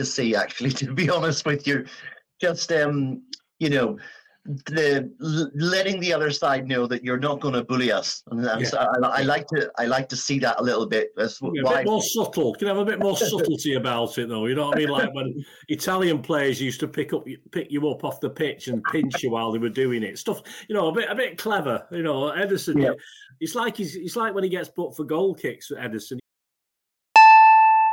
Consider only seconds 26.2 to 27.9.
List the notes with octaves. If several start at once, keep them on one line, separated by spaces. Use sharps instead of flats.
A5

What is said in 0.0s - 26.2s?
to see. Actually, to be honest with you, just um, you know, the letting the other side know that you're not going to bully us, and, yeah. so I, I, like to I like to see that a little bit. That's yeah, why. a bit more subtle. Can have a bit more subtlety about it, though. You know what I mean? Like when Italian players used to pick up pick you up off the pitch and pinch you while they were doing it. Stuff, you know, a bit a bit clever. You know, Ederson. Yeah. It's like he's it's like when he gets booked for goal kicks. Ederson.